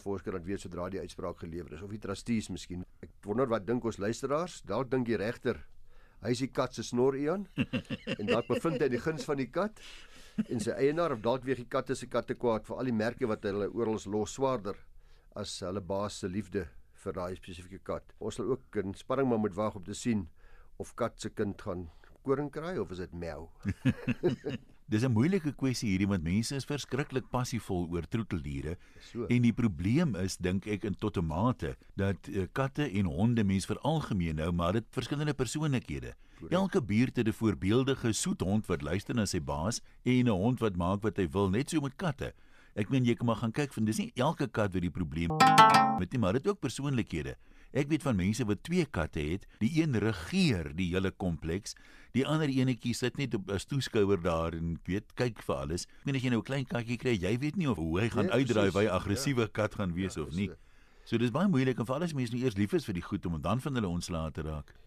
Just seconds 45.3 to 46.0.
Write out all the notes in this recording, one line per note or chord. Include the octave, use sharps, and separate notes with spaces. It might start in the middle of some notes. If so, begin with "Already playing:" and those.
Already playing: D#3
C4
G#3
A3
C#3 C4